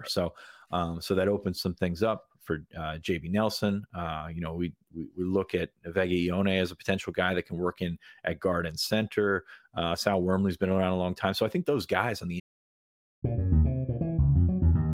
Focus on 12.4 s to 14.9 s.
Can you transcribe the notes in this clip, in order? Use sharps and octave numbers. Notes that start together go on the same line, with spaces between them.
A#2
F#2
D#2
C3
A#2
E3
C#2
F2
F#3
E2
D#2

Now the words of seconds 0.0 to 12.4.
So, um, so that opens some things up for uh, JB Nelson. Uh, you know, we, we, we look at Vega Ioane as a potential guy that can work in at guard and center. Uh, Sal Wormley's been around a long time, so I think those guys on the